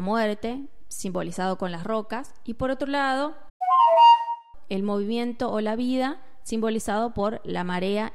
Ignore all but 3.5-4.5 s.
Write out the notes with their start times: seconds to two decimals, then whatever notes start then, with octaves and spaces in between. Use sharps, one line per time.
3.61 F#5
3.70 C6
3.78 A#5
3.87 E5
3.96 A#5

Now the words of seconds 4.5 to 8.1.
el movimiento o la vida, simbolizado por la marea